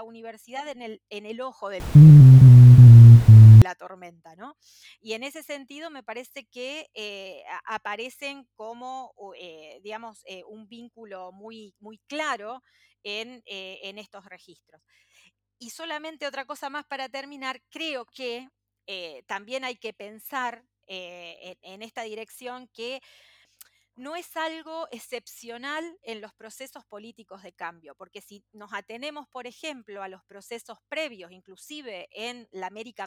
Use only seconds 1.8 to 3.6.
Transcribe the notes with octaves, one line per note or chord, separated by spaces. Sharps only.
D3
D#3
D3
C3
C3
B2
B2
A#2
A2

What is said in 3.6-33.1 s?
la tormenta, ¿no? Y en ese sentido me parece que eh, aparecen como, eh, digamos, un vínculo muy, claro en estos registros. Y solamente otra cosa más para terminar, creo que eh, también hay que pensar eh, en, esta dirección que no es algo excepcional en los procesos políticos de cambio, porque si nos atenemos, por ejemplo, a los procesos previos, inclusive en la América